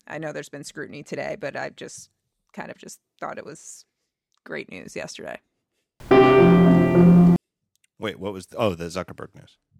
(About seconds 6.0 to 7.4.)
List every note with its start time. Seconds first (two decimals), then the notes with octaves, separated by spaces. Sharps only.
6.11 C3 G4
6.38 F3
6.66 C3
6.95 F3